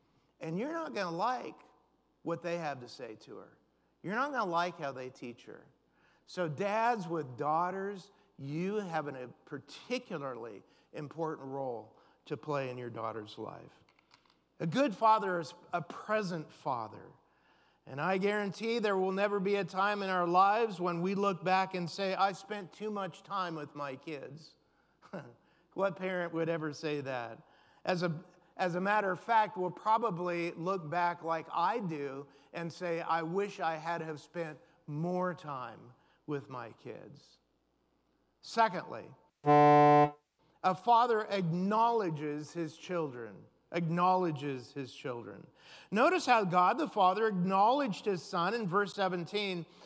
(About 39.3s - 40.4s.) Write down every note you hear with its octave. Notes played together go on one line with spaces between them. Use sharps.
D3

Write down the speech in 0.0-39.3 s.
And you're not going to like what they have to say to her. You're not going to like how they teach her. So, dads with daughters, you have a particularly important role to play in your daughter's life. A good father is a present father. And I guarantee there will never be a time in our lives when we look back and say, I spent too much time with my kids. what parent would ever say that? As a, as a matter of fact, we'll probably look back like I do and say, I wish I had have spent more time with my kids. Secondly,